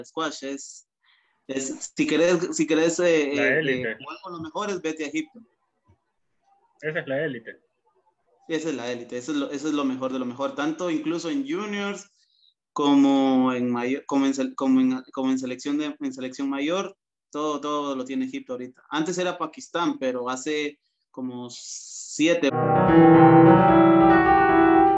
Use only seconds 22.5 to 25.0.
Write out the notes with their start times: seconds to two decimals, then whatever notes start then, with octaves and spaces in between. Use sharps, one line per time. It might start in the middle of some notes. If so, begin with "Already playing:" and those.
Already playing: B2 D#3
22.62 G3
22.75 F#3
22.88 E3
23.01 D#3
23.14 C3
23.30 E3
23.46 F#3
23.57 G3
23.68 E4
24.00 G4
24.10 F#4
24.26 G4
24.38 F#4
24.49 E4
24.61 F#4
24.74 G4